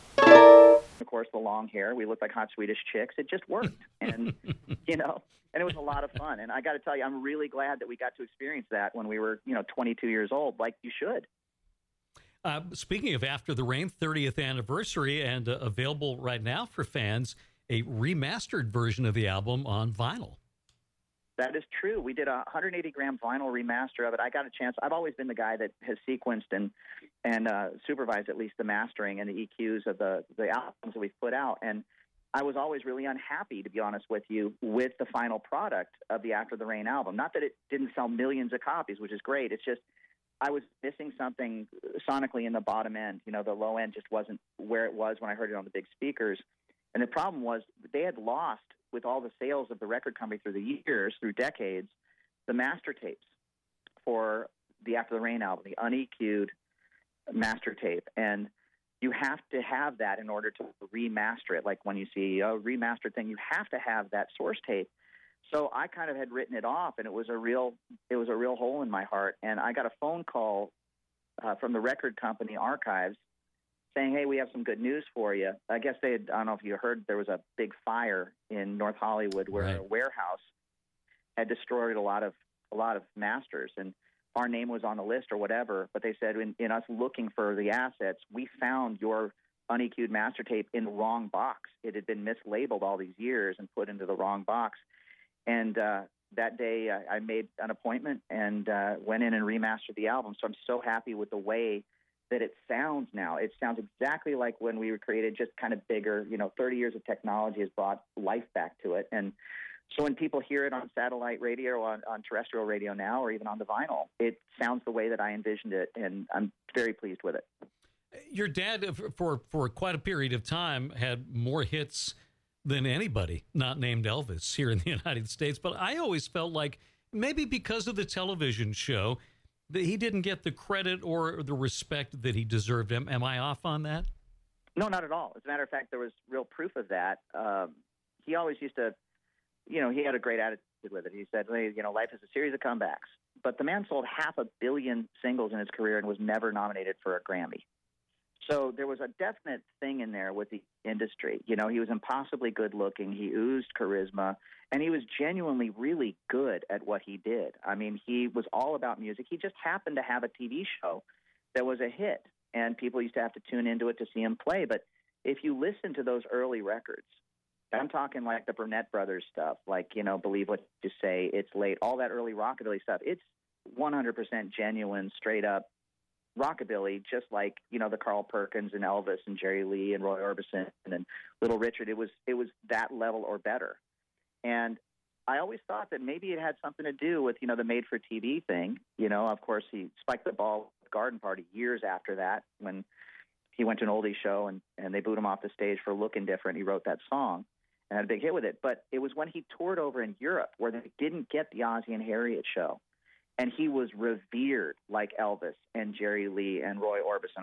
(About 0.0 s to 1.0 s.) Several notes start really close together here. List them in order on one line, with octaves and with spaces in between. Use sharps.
C#5 A4 E4 D5 A#4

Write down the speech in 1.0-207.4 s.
Of course, the long hair. We looked like hot Swedish chicks. It just worked, and you know, and it was a lot of fun. And I got to tell you, I'm really glad that we got to experience that when we were, you know, 22 years old, like you should. Uh, speaking of After the Rain, 30th anniversary, and uh, available right now for fans, a remastered version of the album on vinyl. That is true. We did a 180 gram vinyl remaster of it. I got a chance. I've always been the guy that has sequenced and and uh, supervised at least the mastering and the EQs of the the albums that we've put out. And I was always really unhappy, to be honest with you, with the final product of the After the Rain album. Not that it didn't sell millions of copies, which is great. It's just I was missing something sonically in the bottom end. You know, the low end just wasn't where it was when I heard it on the big speakers. And the problem was they had lost with all the sales of the record company through the years, through decades, the master tapes for the After the Rain album, the uneq'd master tape. And you have to have that in order to remaster it. Like when you see a remastered thing, you have to have that source tape. So I kind of had written it off, and it was a real it was a real hole in my heart. And I got a phone call uh, from the record company archives saying, "Hey, we have some good news for you." I guess they had, I don't know if you heard there was a big fire in North Hollywood where Right. a warehouse had destroyed a lot of a lot of masters and our name was on the list or whatever, but they said in, in us looking for the assets, we found your uneq'd master tape in the wrong box. It had been mislabeled all these years and put into the wrong box. And uh, that day, I, I made an appointment and uh, went in and remastered the album. So I'm so happy with the way that it sounds now. It sounds exactly like when we were created, just kind of bigger. You know, 30 years of technology has brought life back to it. And so when people hear it on satellite radio on, on terrestrial radio now, or even on the vinyl, it sounds the way that I envisioned it, and I'm very pleased with it. Your dad, for for quite a period of time, had more hits than anybody not named Elvis here in the United States. But I always felt like maybe because of the television show that he didn't get the credit or the respect that he deserved. Am, am I off on that? No, not at all. As a matter of fact, there was real proof of that. Um, he always used to, you know, he had a great attitude with it. He said, hey, you know, life is a series of comebacks. But the man sold half a billion singles in his career and was never nominated for a Grammy. So there was a definite thing in there with the industry. You know, he was impossibly good looking. He oozed charisma, and he was genuinely really good at what he did. I mean, he was all about music. He just happened to have a TV show that was a hit, and people used to have to tune into it to see him play. But if you listen to those early records, I'm talking like the Burnette Brothers stuff, like, you know, Believe What You Say, It's Late, all that early rockabilly stuff. It's 100% genuine, straight up rockabilly, just like you know the Carl Perkins and Elvis and Jerry Lee and Roy Orbison and Little Richard. It was it was that level or better. And I always thought that maybe it had something to do with you know the made-for-TV thing. You know, of course, he spiked the ball with Garden Party years after that when he went to an oldie show and and they booed him off the stage for looking different. He wrote that song and had a big hit with it. But it was when he toured over in Europe where they didn't get the Ozzie and Harriet show. And he was revered like Elvis and Jerry Lee and Roy Orbison.